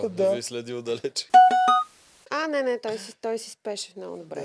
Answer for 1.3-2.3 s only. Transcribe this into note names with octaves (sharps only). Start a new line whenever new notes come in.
F#5
F#5
D#6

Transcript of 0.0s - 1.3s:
Да. Да. ви следи отдалече.